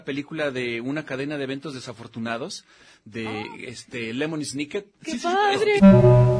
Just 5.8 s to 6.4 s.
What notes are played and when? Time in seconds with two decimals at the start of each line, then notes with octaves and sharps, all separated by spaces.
5.82 G3
5.92 B2
6.02 B2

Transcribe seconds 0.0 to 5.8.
película de una cadena de eventos desafortunados de este Lemon Snicket. ¡Qué Sí, sí, padre!